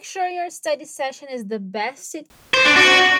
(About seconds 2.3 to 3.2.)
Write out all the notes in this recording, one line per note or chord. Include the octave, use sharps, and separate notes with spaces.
C5
D4
F#4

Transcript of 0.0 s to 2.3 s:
sure your study session is the best it